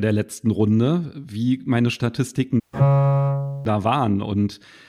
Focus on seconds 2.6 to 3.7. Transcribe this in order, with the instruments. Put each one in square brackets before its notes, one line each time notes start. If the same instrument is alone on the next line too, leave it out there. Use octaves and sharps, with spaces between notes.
[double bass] C#3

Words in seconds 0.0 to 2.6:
der letzten Runde, wie meine Statistiken